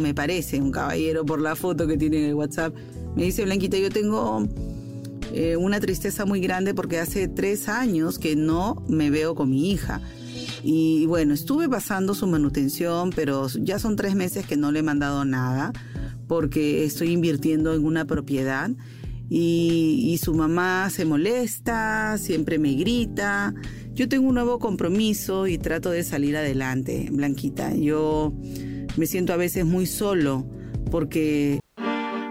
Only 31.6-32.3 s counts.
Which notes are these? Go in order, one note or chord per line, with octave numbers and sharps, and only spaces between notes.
G3 A#3 D4